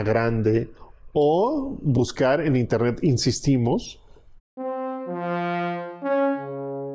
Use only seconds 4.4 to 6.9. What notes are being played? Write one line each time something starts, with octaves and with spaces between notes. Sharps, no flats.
C4
F3
C#4
C#3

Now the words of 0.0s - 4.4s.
grande. O buscar en internet, insistimos,